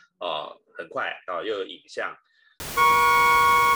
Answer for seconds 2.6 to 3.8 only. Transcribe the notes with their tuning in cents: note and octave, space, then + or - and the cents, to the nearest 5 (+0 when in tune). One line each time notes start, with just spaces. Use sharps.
A#4 +45 C#6 +0